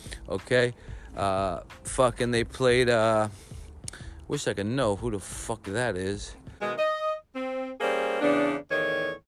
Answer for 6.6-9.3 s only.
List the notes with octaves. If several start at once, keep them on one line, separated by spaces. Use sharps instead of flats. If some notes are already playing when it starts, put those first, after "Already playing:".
B2 D#3 G#3
D#5
C4
G3 A#3 C#4 G#4 C5
E2 C#3 B3 D4
E2 A2 D#3 C#5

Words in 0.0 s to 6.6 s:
Okay, uh, fucking they played. Uh, Wish I could know who the fuck that is.